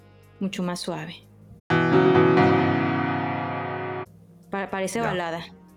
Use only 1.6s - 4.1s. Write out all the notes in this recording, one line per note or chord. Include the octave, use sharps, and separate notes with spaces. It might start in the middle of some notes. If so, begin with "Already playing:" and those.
B2 E3
C#3 F#3
F#3
B2 E3
G#2 C#3
G#2
B2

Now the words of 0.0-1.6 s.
Mucho más suave.